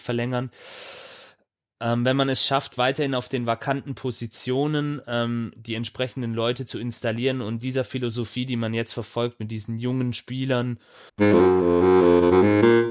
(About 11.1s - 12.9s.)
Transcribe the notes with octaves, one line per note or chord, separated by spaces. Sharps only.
G#2
F2
F#2
F2
F#2
F2
F2
F#2
G#2
A#2